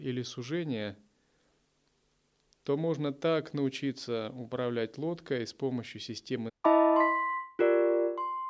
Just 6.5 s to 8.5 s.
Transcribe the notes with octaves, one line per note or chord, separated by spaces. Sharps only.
E4 D#5 E5 A5 B5 D6
C6 B6
F4 G4 A#4 D5
C6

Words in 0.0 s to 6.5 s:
или сужение, то можно так научиться управлять лодкой с помощью системы